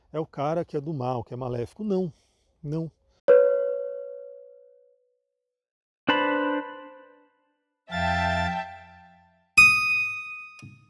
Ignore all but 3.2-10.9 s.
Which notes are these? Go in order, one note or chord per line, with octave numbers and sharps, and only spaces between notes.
B4 C#5
D4 B4 C5 A5 B5
F2 E5 F5 G5 A5 A6
D#6